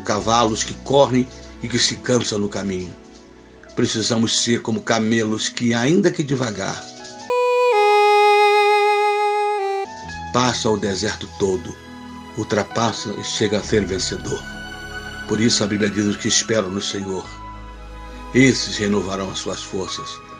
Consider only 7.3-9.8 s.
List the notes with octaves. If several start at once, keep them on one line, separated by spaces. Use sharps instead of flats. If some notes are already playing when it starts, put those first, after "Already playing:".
Already playing: B4
G#4
G4